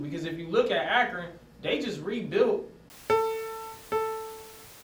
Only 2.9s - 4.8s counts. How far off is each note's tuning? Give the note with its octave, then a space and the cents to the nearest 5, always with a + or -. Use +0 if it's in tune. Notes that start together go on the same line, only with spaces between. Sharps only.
A4 +20
A4 +5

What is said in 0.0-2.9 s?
Because if you look at Akron, they just rebuilt